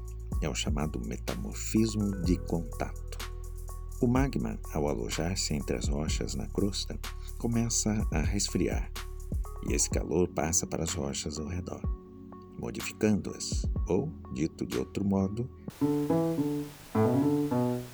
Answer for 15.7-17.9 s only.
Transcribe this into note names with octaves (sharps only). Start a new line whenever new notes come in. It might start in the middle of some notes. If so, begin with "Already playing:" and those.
D3
E3
D3
A2
B2
C#3
D3
B2